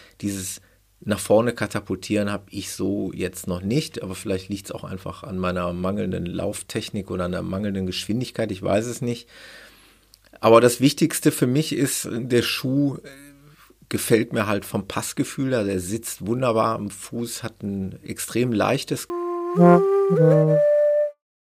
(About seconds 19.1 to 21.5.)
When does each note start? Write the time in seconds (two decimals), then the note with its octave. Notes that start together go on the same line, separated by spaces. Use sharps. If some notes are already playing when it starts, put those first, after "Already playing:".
Already playing: F4
19.56 F3 G#4
19.61 G4
20.10 F3
20.17 D#3 B4
20.32 D5
20.47 D5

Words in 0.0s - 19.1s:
Dieses nach vorne katapultieren habe ich so jetzt noch nicht, aber vielleicht liegt es auch einfach an meiner mangelnden Lauftechnik oder an der mangelnden Geschwindigkeit, ich weiß es nicht. Aber das Wichtigste für mich ist, der Schuh äh, gefällt mir halt vom Passgefühl, also der sitzt wunderbar am Fuß, hat ein extrem leichtes